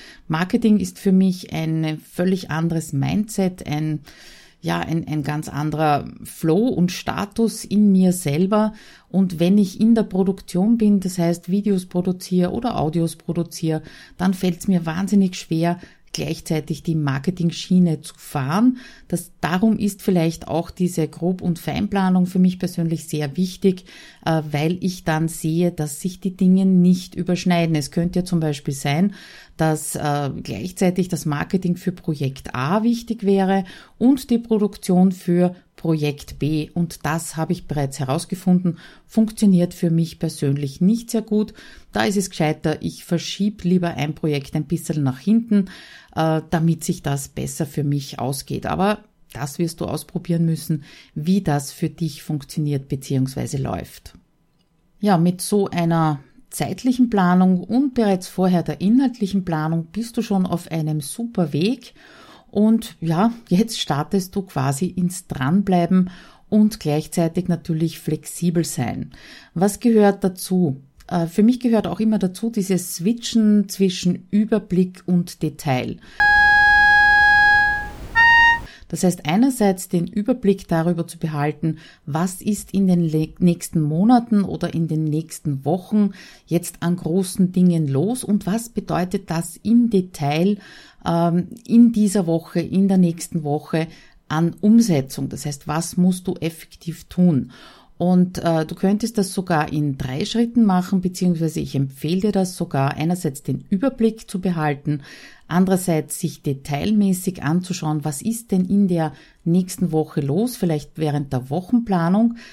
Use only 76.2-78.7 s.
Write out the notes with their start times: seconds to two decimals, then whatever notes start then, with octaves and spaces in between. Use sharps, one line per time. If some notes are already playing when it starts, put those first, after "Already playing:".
Already playing: G#5
78.16 A#5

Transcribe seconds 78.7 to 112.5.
Das heißt einerseits den Überblick darüber zu behalten, was ist in den nächsten Monaten oder in den nächsten Wochen jetzt an großen Dingen los und was bedeutet das im Detail ähm, in dieser Woche, in der nächsten Woche an Umsetzung. Das heißt, was musst du effektiv tun? Und äh, du könntest das sogar in drei Schritten machen, beziehungsweise ich empfehle dir das sogar einerseits den Überblick zu behalten, andererseits sich detailmäßig anzuschauen, was ist denn in der nächsten Woche los, vielleicht während der Wochenplanung.